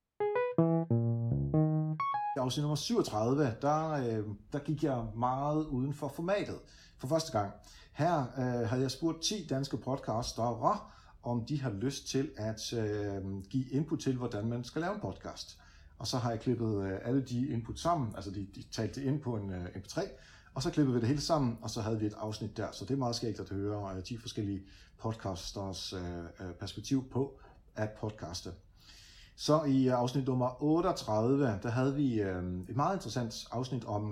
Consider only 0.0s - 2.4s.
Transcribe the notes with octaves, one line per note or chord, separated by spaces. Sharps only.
G#4
B4
E3
A#2
C#2
D#3
C#6
G#5